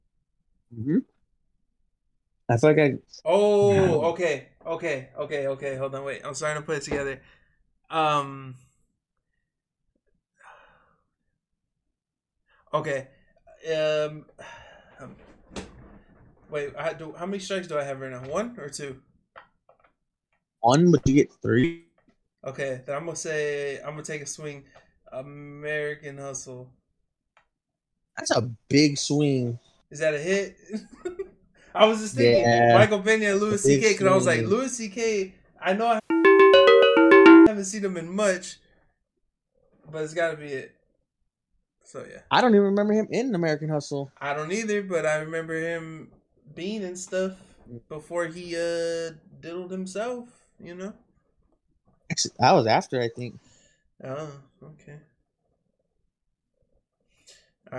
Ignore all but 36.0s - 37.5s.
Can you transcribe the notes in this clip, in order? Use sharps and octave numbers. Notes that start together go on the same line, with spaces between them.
E4
G4
G4
C#5
A#4
C#5
E4
G4
E4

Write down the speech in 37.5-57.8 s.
haven't seen him in much, but it's got to be it. So yeah, I don't even remember him in American Hustle. I don't either, but I remember him being and stuff before he uh diddled himself. You know. Actually, that was after I think. Oh, okay. All